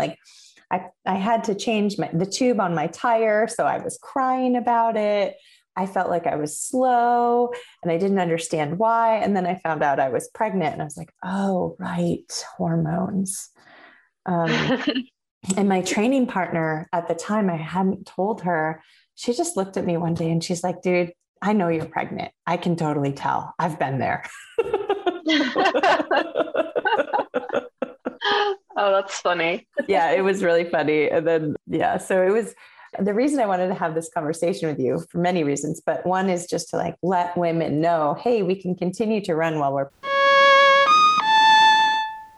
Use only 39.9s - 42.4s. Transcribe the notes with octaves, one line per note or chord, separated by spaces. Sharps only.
C#5
D#6
A5